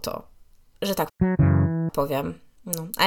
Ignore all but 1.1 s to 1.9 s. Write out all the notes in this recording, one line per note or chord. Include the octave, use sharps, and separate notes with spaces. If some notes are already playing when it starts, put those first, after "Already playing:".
F#3
F#2 C#3 E3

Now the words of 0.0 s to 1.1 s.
to, że tak